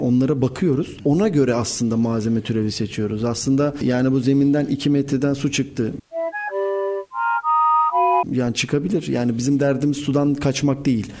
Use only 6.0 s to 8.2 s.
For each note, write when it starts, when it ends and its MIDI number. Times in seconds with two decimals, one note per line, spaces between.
6.13 6.27 64
6.13 6.27 76
6.32 6.46 80
6.32 6.46 92
6.51 6.98 67
6.51 6.98 74
6.51 6.98 83
7.13 7.35 80
7.13 7.35 82
7.13 7.35 84
7.13 7.35 89
7.43 7.88 82
7.43 7.88 87
7.92 8.20 66
7.92 8.20 77
7.92 8.20 80
7.92 8.20 83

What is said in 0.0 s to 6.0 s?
onlara bakıyoruz. Ona göre aslında malzeme türevi seçiyoruz. Aslında yani bu zeminden 2 metreden su çıktı.